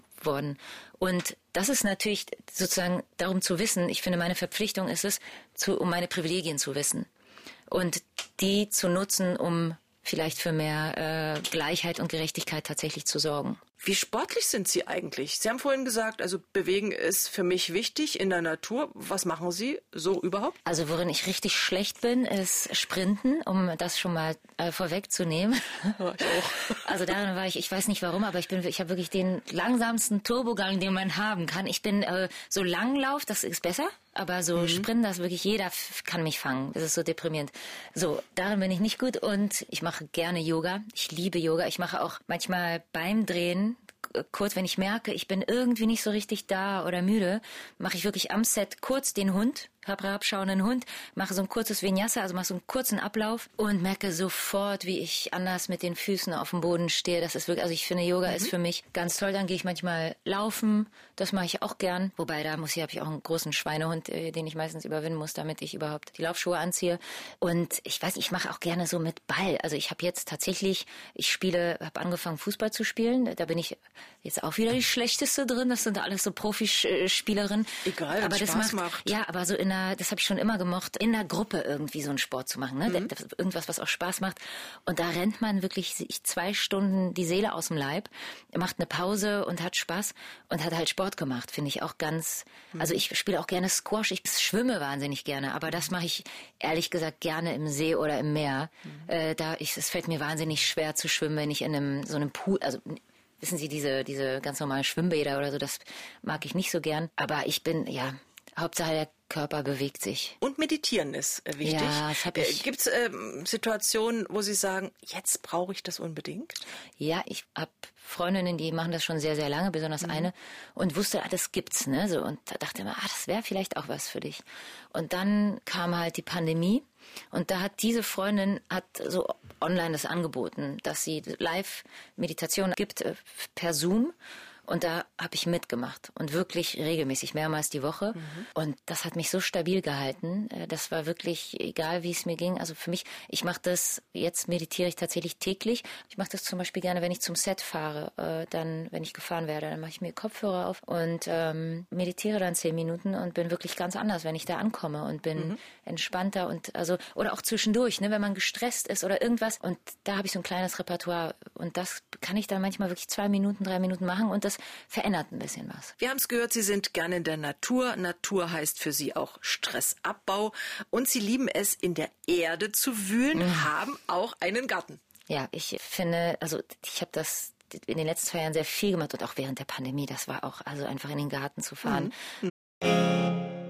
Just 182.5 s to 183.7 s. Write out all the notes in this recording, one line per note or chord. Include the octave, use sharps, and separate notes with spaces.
F2 C#3 G#3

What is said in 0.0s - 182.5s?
worden. Und das ist natürlich sozusagen darum zu wissen, ich finde, meine Verpflichtung ist es, zu, um meine Privilegien zu wissen. Und die zu nutzen, um vielleicht für mehr äh, Gleichheit und Gerechtigkeit tatsächlich zu sorgen. Wie sportlich sind Sie eigentlich? Sie haben vorhin gesagt, also bewegen ist für mich wichtig in der Natur. Was machen Sie so überhaupt? Also worin ich richtig schlecht bin, ist Sprinten, um das schon mal äh, vorwegzunehmen. Ja, ich auch. Also daran war ich, ich weiß nicht warum, aber ich bin, ich habe wirklich den langsamsten Turbogang, den man haben kann. Ich bin äh, so Langlauf, das ist besser. Aber so mhm. Sprinten, das wirklich jeder kann mich fangen. Das ist so deprimierend. So, darin bin ich nicht gut und ich mache gerne Yoga. Ich liebe Yoga. Ich mache auch manchmal beim Drehen kurz, wenn ich merke, ich bin irgendwie nicht so richtig da oder müde, mache ich wirklich am Set kurz den Hund hab herabschauenden Hund, mache so ein kurzes Vinyasa, also mache so einen kurzen Ablauf und merke sofort, wie ich anders mit den Füßen auf dem Boden stehe. Das ist wirklich, also ich finde, Yoga mhm. ist für mich ganz toll. Dann gehe ich manchmal laufen, das mache ich auch gern. Wobei da muss ich, habe ich auch einen großen Schweinehund, äh, den ich meistens überwinden muss, damit ich überhaupt die Laufschuhe anziehe. Und ich weiß, ich mache auch gerne so mit Ball. Also ich habe jetzt tatsächlich, ich spiele, habe angefangen Fußball zu spielen. Da bin ich jetzt auch wieder die schlechteste drin. Das sind alles so Profispielerinnen. Egal, aber das Spaß macht. macht. Ja, aber so in einer, das habe ich schon immer gemocht, in einer Gruppe irgendwie so einen Sport zu machen. Ne? Mhm. Irgendwas, was auch Spaß macht. Und da rennt man wirklich zwei Stunden die Seele aus dem Leib, macht eine Pause und hat Spaß und hat halt Sport gemacht, finde ich auch ganz. Mhm. Also ich spiele auch gerne Squash, ich schwimme wahnsinnig gerne, aber das mache ich ehrlich gesagt gerne im See oder im Meer. Mhm. Äh, da ich, es fällt mir wahnsinnig schwer zu schwimmen, wenn ich in einem so einem Pool, also wissen Sie, diese, diese ganz normalen Schwimmbäder oder so, das mag ich nicht so gern. Aber ich bin, ja, Hauptsache der Körper bewegt sich. Und meditieren ist äh, wichtig. Ja, das hab ich. Äh, Gibt es ähm, Situationen, wo Sie sagen, jetzt brauche ich das unbedingt? Ja, ich habe Freundinnen, die machen das schon sehr, sehr lange, besonders mhm. eine, und wusste, ah, das gibt's, ne? So, und da dachte ich mir, ah, das wäre vielleicht auch was für dich. Und dann kam halt die Pandemie. Und da hat diese Freundin hat so online das angeboten, dass sie Live-Meditation gibt äh, per Zoom. Und da habe ich mitgemacht und wirklich regelmäßig, mehrmals die Woche. Mhm. Und das hat mich so stabil gehalten. Äh, das war wirklich egal, wie es mir ging. Also für mich, ich mache das, jetzt meditiere ich tatsächlich täglich. Ich mache das zum Beispiel gerne, wenn ich zum Set fahre. Äh, dann, wenn ich gefahren werde, dann mache ich mir Kopfhörer auf und ähm, meditiere dann zehn Minuten und bin wirklich ganz anders, wenn ich da ankomme und bin mhm. entspannter und also oder auch zwischendurch, ne, wenn man gestresst ist oder irgendwas. Und da habe ich so ein kleines Repertoire und das kann ich dann manchmal wirklich zwei Minuten, drei Minuten machen und das das verändert ein bisschen was. Wir haben es gehört, Sie sind gerne in der Natur. Natur heißt für Sie auch Stressabbau. Und Sie lieben es, in der Erde zu wühlen, mhm. haben auch einen Garten. Ja, ich finde, also ich habe das in den letzten zwei Jahren sehr viel gemacht und auch während der Pandemie. Das war auch also einfach in den Garten zu fahren, mhm.